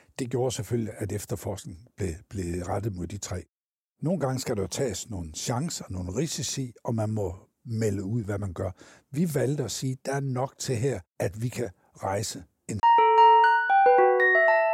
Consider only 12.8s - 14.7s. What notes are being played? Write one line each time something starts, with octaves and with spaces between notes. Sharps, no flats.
A#5
A4
A#5
F#6
G5
B4
F#4
A#6
E5
A5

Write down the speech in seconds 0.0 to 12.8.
Det gjorde selvfølgelig, at efterforskningen blev, blev rettet mod de tre. Nogle gange skal der jo tages nogle chancer, nogle risici, og man må melde ud, hvad man gør. Vi valgte at sige, at der er nok til her, at vi kan rejse en